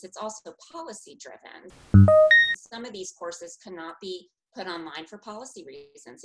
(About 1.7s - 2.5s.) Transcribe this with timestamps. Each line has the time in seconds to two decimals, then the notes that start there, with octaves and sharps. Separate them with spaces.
1.94 G2
2.08 D#5
2.31 A#6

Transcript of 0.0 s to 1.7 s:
It's also policy driven.